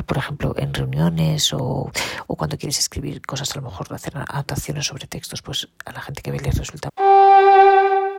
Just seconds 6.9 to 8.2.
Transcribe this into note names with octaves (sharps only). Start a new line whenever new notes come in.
G4